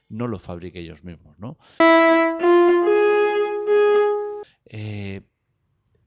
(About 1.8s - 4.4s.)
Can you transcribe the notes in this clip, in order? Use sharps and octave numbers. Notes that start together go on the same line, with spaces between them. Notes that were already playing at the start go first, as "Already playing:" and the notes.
Already playing: E4
F4
G#4
G#4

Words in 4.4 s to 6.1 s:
Eh,